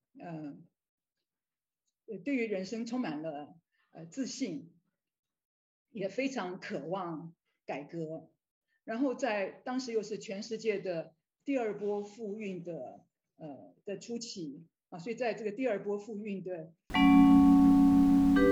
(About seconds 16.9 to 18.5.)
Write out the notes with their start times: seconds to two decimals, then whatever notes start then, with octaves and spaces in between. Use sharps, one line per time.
16.94 F#3 A3 C#4
18.36 D4 G4 B4